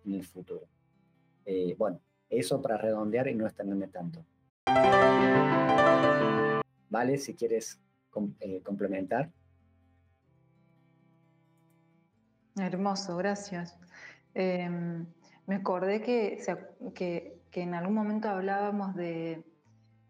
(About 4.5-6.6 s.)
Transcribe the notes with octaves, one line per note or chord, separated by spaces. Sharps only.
C3 G5
E5
G3 C4 G5
D5
C3 E5
G3 C4
D3
C4 E4
D3 G5
D5
C4 E4 E5
D3 D5
A3 E4
D3